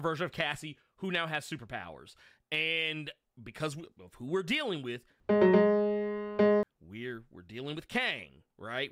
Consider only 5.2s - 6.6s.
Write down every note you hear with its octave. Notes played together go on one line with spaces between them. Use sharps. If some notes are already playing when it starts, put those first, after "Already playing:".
G#3
F#3
G#3
G#3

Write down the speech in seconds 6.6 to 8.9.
we're we're dealing with Kang, right?